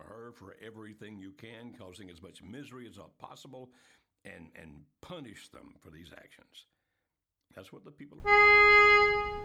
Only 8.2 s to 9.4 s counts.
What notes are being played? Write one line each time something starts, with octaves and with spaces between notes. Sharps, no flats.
G#4